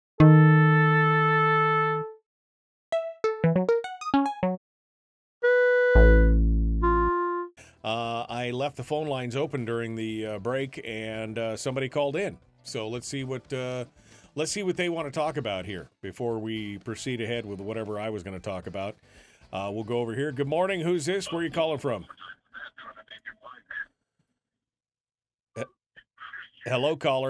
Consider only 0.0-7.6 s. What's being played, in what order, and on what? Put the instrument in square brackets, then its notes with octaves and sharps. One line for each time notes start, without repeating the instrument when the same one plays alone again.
[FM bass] D#3 [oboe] A4
[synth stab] E5
A4
E3
F#3
A#4
F#5
D#6
C#4
G#5
F#3
[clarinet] B4
[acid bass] A1
[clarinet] F4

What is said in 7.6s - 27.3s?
Uh, I left the phone lines open during the uh, break, and uh, somebody called in. So let's see what uh, let's see what they want to talk about here before we proceed ahead with whatever I was going to talk about. We'll go over here. Good morning. Who's this? Where are you calling from? Uh, hello, caller.